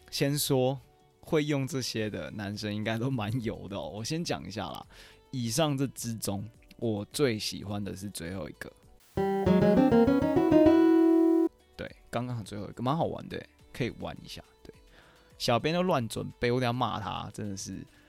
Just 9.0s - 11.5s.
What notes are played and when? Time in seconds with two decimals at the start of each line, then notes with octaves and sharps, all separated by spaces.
9.17 G3
9.46 F#3 G#3
9.62 F#3 G#3
9.77 C4 D4
9.92 A#3 C4
10.07 B3 C#4
10.22 C#4 D#4
10.36 E4 F#4
10.51 D#4 F4
10.66 E4 F#4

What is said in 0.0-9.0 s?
先说会用这些的男生应该都蛮油的哦。我先讲一下啦，以上这之中，我最喜欢的是最后一个。